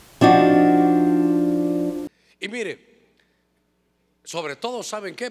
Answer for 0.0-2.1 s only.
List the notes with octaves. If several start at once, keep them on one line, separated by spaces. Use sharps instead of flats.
F3 D4 D#4 F#4